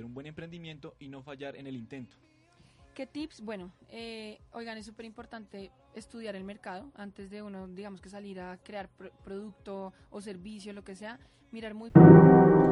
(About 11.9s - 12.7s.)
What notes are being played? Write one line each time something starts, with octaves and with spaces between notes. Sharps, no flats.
C3 D#3 E3 F#3